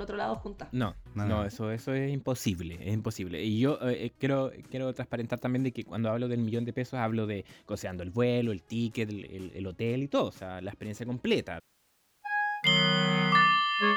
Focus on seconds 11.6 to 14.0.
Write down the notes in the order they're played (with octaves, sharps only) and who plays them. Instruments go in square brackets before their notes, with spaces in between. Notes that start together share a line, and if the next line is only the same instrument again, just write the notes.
[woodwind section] G#5
[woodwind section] D#3 F#3 B3 [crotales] C7 F#7 G7
[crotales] D6 A6
[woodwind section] G#3 G#4 C#5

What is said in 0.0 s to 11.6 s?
otro lado juntas. No, No, no, no. Eso, eso es imposible, es imposible. Y yo eh, eh, quiero, quiero transparentar también de que cuando hablo del millón de pesos hablo de considerando el vuelo, el ticket, el, el- el hotel y todo, o sea, la experiencia completa.